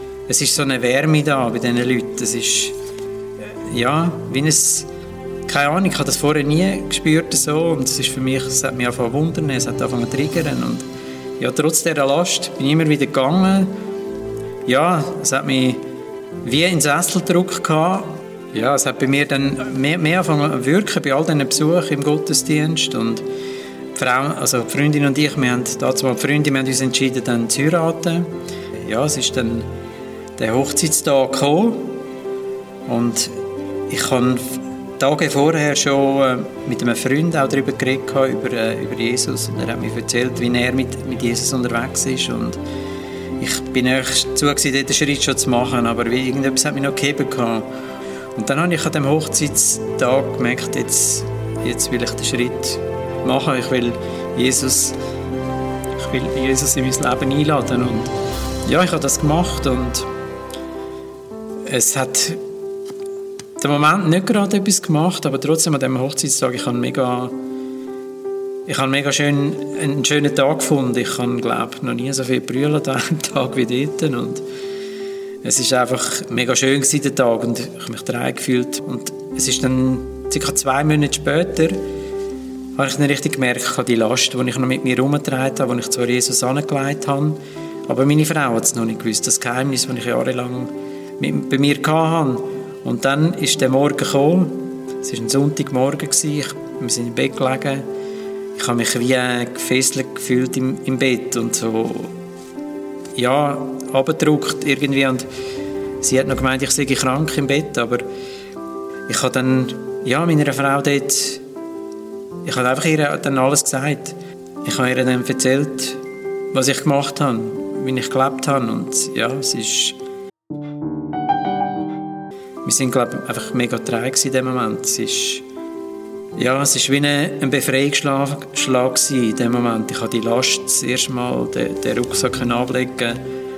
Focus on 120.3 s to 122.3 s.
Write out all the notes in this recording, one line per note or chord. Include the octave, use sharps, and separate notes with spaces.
D3
D#2
D#2 F#5
G5
G3 F#5
G5
D#3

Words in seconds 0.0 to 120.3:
es ist so eine Wärme da bei diesen Leuten, es ist ja, wie ein keine Ahnung, ich habe das vorher nie gespürt so und es ist für mich, es hat mich angefangen wundern, es hat angefangen zu triggern und ja, trotz dieser Last bin ich immer wieder gegangen. Ja, es hat mich wie in Sesseldruck gehabt. Ja, es hat bei mir dann mehr, mehr angefangen zu wirken bei all diesen Besuchen im Gottesdienst und die Frau, also die Freundin und ich, wir haben dazu die Freundin, wir haben uns entschieden, dann zu heiraten. Ja, es ist dann der Hochzeitstag gekommen und ich habe Tage vorher schon äh, mit einem Freund auch darüber geredet, über, äh, über Jesus. Und er hat mir erzählt, wie er mit, mit Jesus unterwegs ist. Und ich bin erst zu, den Schritt schon zu machen, aber wie irgendetwas hat mich noch gegeben. Und dann habe ich an dem Hochzeitstag gemerkt, jetzt, jetzt will ich den Schritt machen. Ich will Jesus, ich will Jesus in mein Leben einladen. Und ja, ich habe das gemacht und es hat im Moment nicht gerade etwas gemacht, aber trotzdem an diesem Hochzeitstag, ich habe mega, ich habe mega schön, einen schönen Tag gefunden. Ich habe, glaube noch nie so viel brüllen an diesem Tag wie dort. Und es ist einfach mega schön gewesen, der Tag und ich habe mich daheim gefühlt. Und es ist dann circa zwei Monate später, habe ich dann richtig gemerkt, die Last, die ich noch mit mir herumgetragen habe, die ich zwar Jesus angelegt habe, aber meine Frau hat es noch nicht gewusst. Das Geheimnis, das ich jahrelang mit, bei mir hatte, und dann ist der Morgen gekommen. Es war ein Sonntagmorgen. Ich, wir sind im Bett gelegen. Ich habe mich wie gefesselt gefühlt im, im Bett und so, ja, abgedruckt irgendwie. Und sie hat noch gemeint, ich sei krank im Bett, aber ich habe dann, ja, meiner Frau dort, ich habe einfach ihr dann alles gesagt. Ich habe ihr dann erzählt, was ich gemacht habe, wie ich gelebt habe und ja, es ist